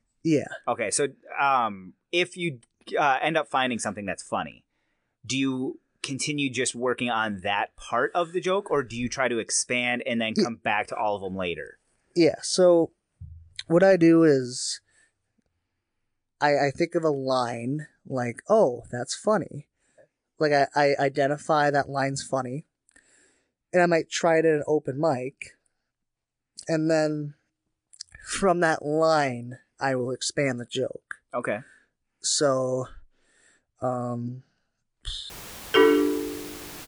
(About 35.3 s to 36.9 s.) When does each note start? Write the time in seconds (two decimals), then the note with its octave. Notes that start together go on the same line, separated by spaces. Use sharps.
35.74 D4 F4 G4 A4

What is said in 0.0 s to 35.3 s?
Yeah. Okay, so um, if you uh, end up finding something that's funny, do you continue just working on that part of the joke, or do you try to expand and then come back to all of them later? Yeah. So what I do is I I think of a line like, oh, that's funny. Like I, I identify that line's funny. And I might try it at an open mic. And then from that line I will expand the joke. Okay. So um